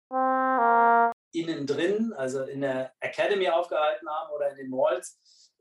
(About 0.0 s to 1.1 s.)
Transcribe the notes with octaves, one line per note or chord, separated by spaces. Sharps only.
C4
A#3